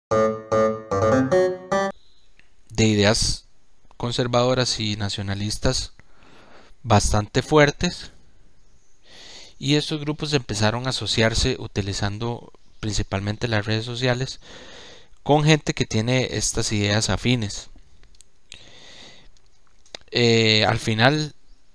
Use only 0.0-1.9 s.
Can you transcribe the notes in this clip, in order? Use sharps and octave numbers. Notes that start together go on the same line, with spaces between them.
A2
A2
G2
A2
C3
F#3
G3